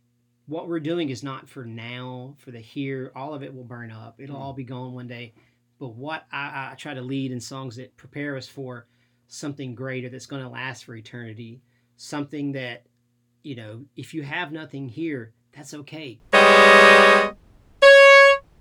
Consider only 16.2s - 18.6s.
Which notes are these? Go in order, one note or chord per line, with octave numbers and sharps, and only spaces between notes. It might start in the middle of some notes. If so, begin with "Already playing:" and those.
G3 G#3 B3 G4 C#5 D#5
C#5